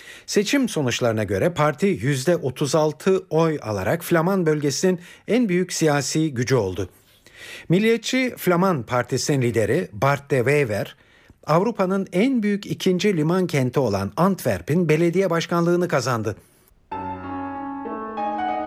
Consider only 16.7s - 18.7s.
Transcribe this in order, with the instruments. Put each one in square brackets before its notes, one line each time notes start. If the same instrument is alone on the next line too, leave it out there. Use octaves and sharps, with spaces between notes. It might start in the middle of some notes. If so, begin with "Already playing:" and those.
[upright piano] F#2 A5
C#4
C#4
A3
D#4 G#5
F#5
D#4